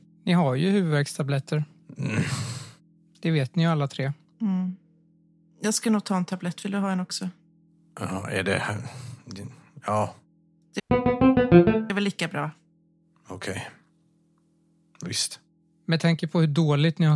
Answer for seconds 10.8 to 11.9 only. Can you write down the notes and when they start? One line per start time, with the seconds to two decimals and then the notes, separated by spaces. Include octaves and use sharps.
10.91 B3
11.06 B3
11.21 C4
11.37 B3
11.52 F3
11.67 A3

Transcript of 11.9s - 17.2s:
är väl lika bra. okej. Visst. Med tanke på hur dåligt ni har